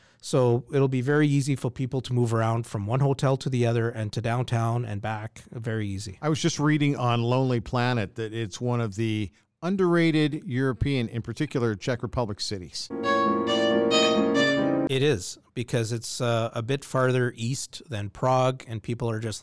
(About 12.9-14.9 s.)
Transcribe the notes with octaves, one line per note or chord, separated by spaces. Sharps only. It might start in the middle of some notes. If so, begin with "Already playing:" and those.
Already playing: A2 F3 A#3 C#4
A2 C#5
F3 A#3 C#4
A2 D5
F3 A#3 C#4
A2 D#5
F3 A#3 C#4
C#3 D5
E3 G3 C4 D#4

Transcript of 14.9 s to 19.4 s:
It is because it's uh, a bit farther east than Prague, and people are just